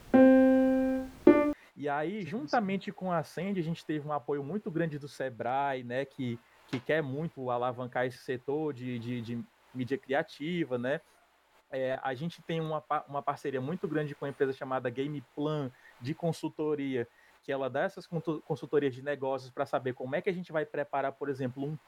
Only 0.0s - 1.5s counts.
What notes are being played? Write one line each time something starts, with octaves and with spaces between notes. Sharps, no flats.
C4
D4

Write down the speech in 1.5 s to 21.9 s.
E aí, juntamente com a Ascend, a gente teve um apoio muito grande do Sebrae, né, que, que quer muito alavancar esse setor de, de, de mídia criativa, né? É, a gente tem uma, uma parceria muito grande com a empresa chamada Gameplan de consultoria, que ela dá essas consultorias de negócios para saber como é que a gente vai preparar, por exemplo, um